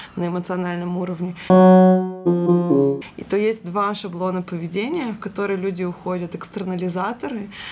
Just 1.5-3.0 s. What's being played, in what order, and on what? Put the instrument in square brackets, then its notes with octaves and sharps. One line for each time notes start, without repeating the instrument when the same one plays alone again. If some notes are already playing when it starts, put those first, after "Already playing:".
Already playing: [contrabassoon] F#3
F3
F3
C#3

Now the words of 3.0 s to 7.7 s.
И то есть два шаблона поведения, в которые люди уходят. Экстернализаторы—